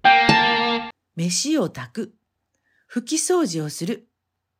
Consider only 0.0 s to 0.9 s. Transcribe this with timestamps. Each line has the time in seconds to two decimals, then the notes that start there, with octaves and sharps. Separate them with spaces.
0.05 A#3 G5
0.29 A5